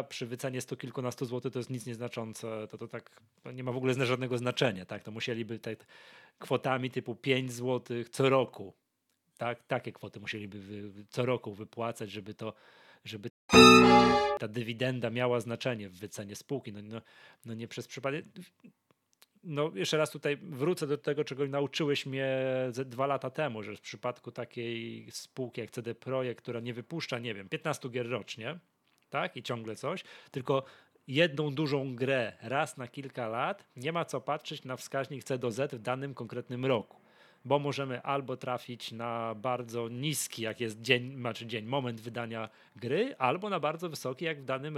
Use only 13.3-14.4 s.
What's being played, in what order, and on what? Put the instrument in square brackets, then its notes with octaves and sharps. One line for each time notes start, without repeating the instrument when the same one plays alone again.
[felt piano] B1 A4 E7 [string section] D#6 E6
[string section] G#4 D5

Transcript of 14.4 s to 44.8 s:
ta dywidenda miała znaczenie w wycenie spółki. No, no, no nie przez przypadek no jeszcze raz tutaj wrócę do tego, czego nauczyłeś mnie dwa lata temu, że w przypadku takiej spółki jak CD Projekt, która nie wypuszcza, nie wiem, 15 gier rocznie, tak? I ciągle coś, tylko jedną dużą grę raz na kilka lat, nie ma co patrzeć na wskaźnik C do Z w danym konkretnym roku bo możemy albo trafić na bardzo niski, jak jest dzień, znaczy dzień, moment wydania gry, albo na bardzo wysoki, jak w danym